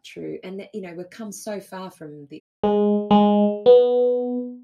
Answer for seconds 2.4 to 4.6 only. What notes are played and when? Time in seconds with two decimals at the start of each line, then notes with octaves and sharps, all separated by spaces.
2.63 G#3
3.11 G#3
3.66 B3